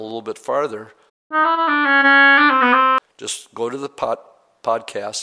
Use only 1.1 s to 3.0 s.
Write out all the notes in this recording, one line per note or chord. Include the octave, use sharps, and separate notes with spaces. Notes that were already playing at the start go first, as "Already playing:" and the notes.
D#4
E4
E4
D4
C#4
C#4
D4
C4
B3
C4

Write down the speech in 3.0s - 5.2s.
just go to the pod, podcast.